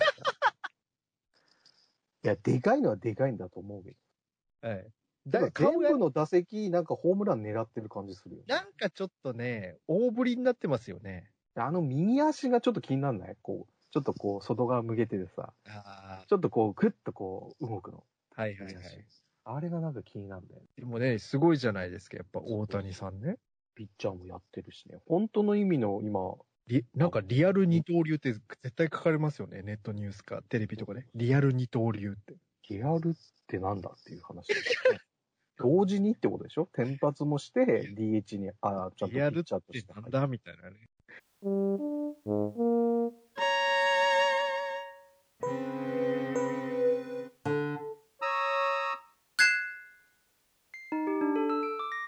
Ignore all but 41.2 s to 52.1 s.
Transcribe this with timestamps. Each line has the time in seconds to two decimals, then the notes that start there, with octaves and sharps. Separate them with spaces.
41.44 G3
41.79 D4
42.26 G#2
42.58 A#3
43.38 C#5 A#5
45.43 C#3 C4 B4
46.36 B4
47.45 D3
48.22 C#5 A#5 D#6 E6
49.39 F#6 G#6 C7 E7
50.74 C7
50.92 D#4
51.07 G4
51.21 D4
51.36 A4
51.50 E6
51.63 D7
51.79 D6
51.92 A#6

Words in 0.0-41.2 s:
いや、でかいのはでかいんだと思うけど。はい。だだから全部の打席、なんかホームラン狙ってる感じするよね。なんかちょっとね、大振りになってますよね。あの右足がちょっと気になんない？こう、ちょっとこう、外側向けててさ、あちょっとこう、グッとこう、動くの。あ。はいはいはい。あれがなんか気になるんだよね。でもね、すごいじゃないですか、やっぱ大谷さんね。ピッチャーもやってるしね。本当の意味の今、リなんかリアル二刀流って絶対書かれますよね。ネットニュースか、テレビとかね。リアル二刀流って。リアルってなんだっていう話ね。同時にってことでしょ？天発もして、DH に、あちゃんとピリアルっッチャーとてしてなんだみたいなね。